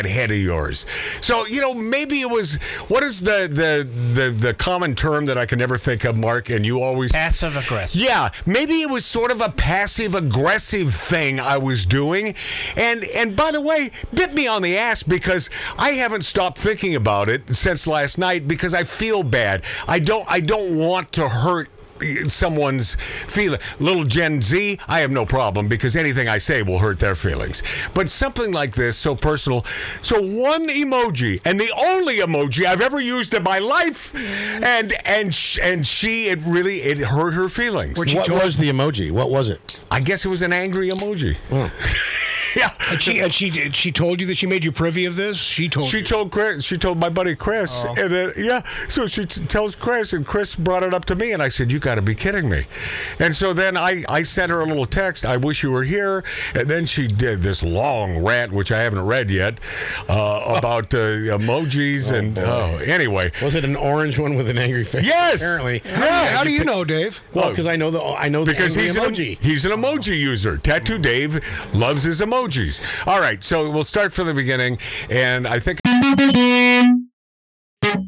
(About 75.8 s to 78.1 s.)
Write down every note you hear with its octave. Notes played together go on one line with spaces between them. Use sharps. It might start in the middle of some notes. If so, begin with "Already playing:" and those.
B3
C#4
C#4
B3
G#3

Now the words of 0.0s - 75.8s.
head of yours. So you know, maybe it was what is the the the the common term that I can never think of, Mark, and you always Passive aggressive. yeah, maybe it was sort of a passive aggressive thing I was doing. And and by the way, bit me on the ass because I haven't stopped thinking about it since last night because I feel bad. I don't I don't want to hurt someone's feeling. Little Gen Z, I have no problem because anything I say will hurt their feelings. But something like this, so personal. So one emoji, and the only emoji I've ever used in my life, and and sh- and she, it really it hurt her feelings. What'd What was the emoji? What was it? I guess it was an angry emoji. Oh. yeah. And she and she she told you that she made you privy of this. She told She you. told Chris. She told my buddy Chris, Oh. and then yeah. So she t- tells Chris, and Chris brought it up to me, and I said, "You got to be kidding me!" And so then I I sent her a little text. I wish you were here. And then she did this long rant, which I haven't read yet, uh, about uh, emojis and oh, anyway. Was it an orange one with an angry face? Yes! Apparently. Yeah. How do you know, Dave? Well, because I know the I know the Because he's emoji. An, he's an emoji user. Tattoo Dave loves his emojis. All right, so we'll start from the beginning, and I think